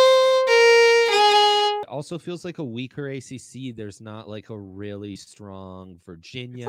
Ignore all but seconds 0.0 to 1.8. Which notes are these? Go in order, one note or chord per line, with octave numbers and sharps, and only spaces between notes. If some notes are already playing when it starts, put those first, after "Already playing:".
Already playing: C5
A#4
G#4